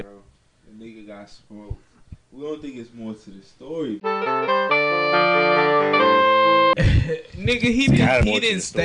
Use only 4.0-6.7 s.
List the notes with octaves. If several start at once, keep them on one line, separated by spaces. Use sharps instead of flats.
G3 A4
A#4
C3 A4
A#4
G3 C5
D3 D5
F3
F3
D3
D3
G2
D5
A2 C5
A2
E3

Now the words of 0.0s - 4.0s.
bro. The nigga got smoked. We don't think it's more to the story.